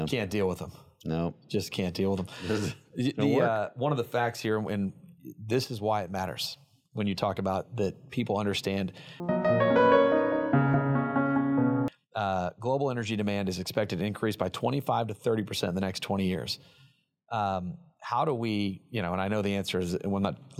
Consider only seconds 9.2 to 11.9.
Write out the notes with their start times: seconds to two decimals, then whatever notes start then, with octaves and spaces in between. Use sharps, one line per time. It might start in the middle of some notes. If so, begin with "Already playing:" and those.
Already playing: F3
9.29 F#3 D#5
9.45 D#5
9.49 A#2
9.60 C#5
9.70 C#4
9.76 B4
9.91 A#3 C#5
10.12 D#4
10.32 D#4
10.53 C#3
10.74 C#3
10.95 C#4
11.16 C#4
11.36 C#4
11.57 B2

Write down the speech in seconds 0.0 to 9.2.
Can't deal with them. No. Just can't deal with them. The, uh, one of the facts here, and this is why it matters when you talk about that people understand